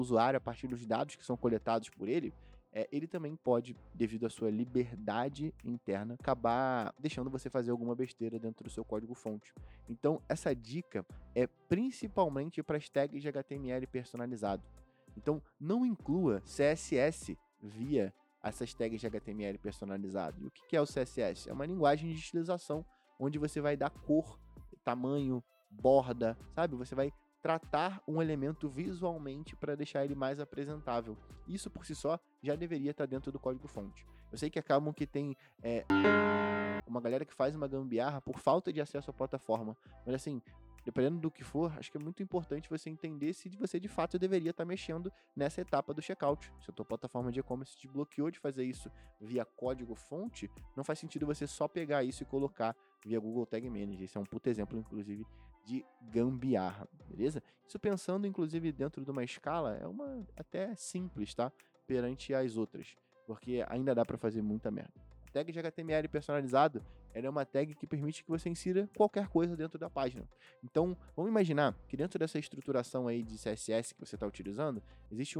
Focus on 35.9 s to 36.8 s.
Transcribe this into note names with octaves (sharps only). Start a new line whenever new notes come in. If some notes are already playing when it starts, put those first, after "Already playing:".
Already playing: G2 F6
G#3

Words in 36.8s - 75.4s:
uma galera que faz uma gambiarra por falta de acesso à plataforma, mas assim, dependendo do que for, acho que é muito importante você entender se você de fato deveria estar mexendo nessa etapa do checkout. Se a tua plataforma de e-commerce te bloqueou de fazer isso via código fonte, não faz sentido você só pegar isso e colocar via Google Tag Manager. Esse é um puto exemplo, inclusive, de gambiarra, beleza? Isso pensando, inclusive, dentro de uma escala, é uma até simples, tá? Perante as outras, porque ainda dá para fazer muita merda tag de HTML personalizado, ela é uma tag que permite que você insira qualquer coisa dentro da página. Então, vamos imaginar que dentro dessa estruturação aí de CSS que você está utilizando, existe